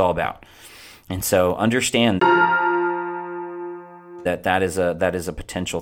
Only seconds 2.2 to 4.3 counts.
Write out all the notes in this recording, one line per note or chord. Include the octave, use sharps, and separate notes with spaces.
F3 A#5 F6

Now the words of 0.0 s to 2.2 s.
all about. And so, understand